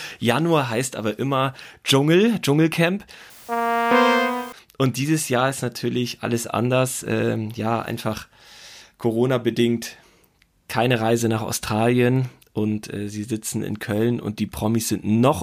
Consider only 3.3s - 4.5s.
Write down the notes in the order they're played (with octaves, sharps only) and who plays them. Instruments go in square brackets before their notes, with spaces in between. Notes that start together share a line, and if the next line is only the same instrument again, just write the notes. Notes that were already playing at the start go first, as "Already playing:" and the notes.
[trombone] A#3
[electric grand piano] B3 [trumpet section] C5